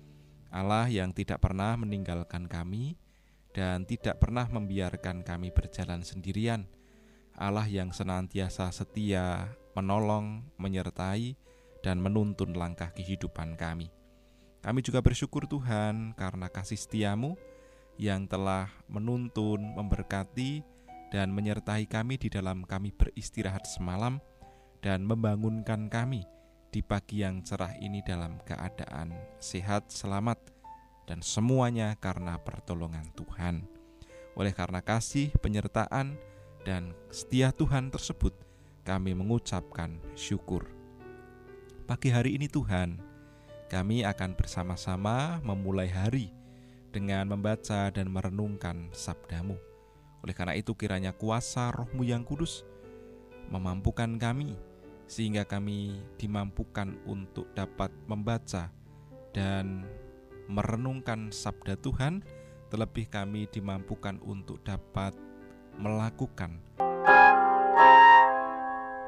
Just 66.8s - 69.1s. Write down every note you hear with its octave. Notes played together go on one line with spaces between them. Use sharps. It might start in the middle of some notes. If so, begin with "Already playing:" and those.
Already playing: F3 C4 G4
G3 C4 F4 G#4 G#5
C4 E4 G#4 C#5 A#5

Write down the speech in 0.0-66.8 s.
Allah yang tidak pernah meninggalkan kami, dan tidak pernah membiarkan kami berjalan sendirian. Allah yang senantiasa setia, menolong, menyertai, dan menuntun langkah kehidupan kami. Kami juga bersyukur Tuhan karena kasih setiamu yang telah menuntun, memberkati, dan menyertai kami di dalam kami beristirahat semalam dan membangunkan kami di pagi yang cerah ini dalam keadaan sehat, selamat, dan semuanya karena pertolongan Tuhan. Oleh karena kasih, penyertaan, dan setia Tuhan tersebut, kami mengucapkan syukur. Pagi hari ini Tuhan, kami akan bersama-sama memulai hari dengan membaca dan merenungkan sabdamu. Oleh karena itu kiranya kuasa rohmu yang kudus memampukan kami sehingga kami dimampukan untuk dapat membaca dan merenungkan sabda Tuhan, terlebih kami dimampukan untuk dapat melakukan